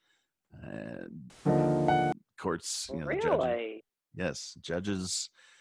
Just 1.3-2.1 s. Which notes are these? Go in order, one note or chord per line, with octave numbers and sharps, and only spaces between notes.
D#2 D3 F3 A#3 D#4
F#5